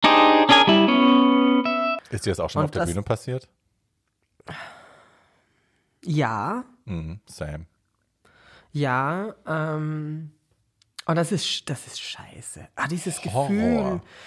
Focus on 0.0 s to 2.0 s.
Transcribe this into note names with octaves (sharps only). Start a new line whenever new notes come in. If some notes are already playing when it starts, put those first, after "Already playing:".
D4 D#4 G4 G#4 C5
C#4 D4 G#4 A#4 G#5
G3 E4
B3 C#4
E5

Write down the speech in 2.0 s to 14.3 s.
Ist dir das auch schon und auf der Bühne passiert? Ja. Mhm, same. Ja, ähm, und das ist, das ist scheiße. Ah, dieses Gefühl Horror.